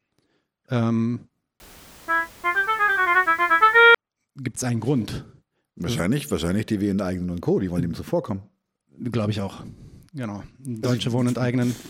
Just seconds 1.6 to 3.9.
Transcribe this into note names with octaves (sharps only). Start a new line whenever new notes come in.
E4
F4
G4
A4
G#4
G4
F#4
F4
F#4
E4
F4
E4
A4
A#4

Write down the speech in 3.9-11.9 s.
Gibt es einen Grund? wahrscheinlich, wahrscheinlich die WN-Eigenen und Co., die wollen ihm zuvorkommen. Glaube ich auch. Genau. Deutsche Wohnen enteignen